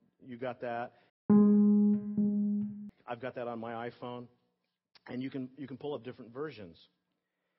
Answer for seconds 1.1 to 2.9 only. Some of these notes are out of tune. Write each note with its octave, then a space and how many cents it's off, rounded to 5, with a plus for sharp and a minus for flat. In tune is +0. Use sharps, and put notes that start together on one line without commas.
G#3 -5
G#3 -15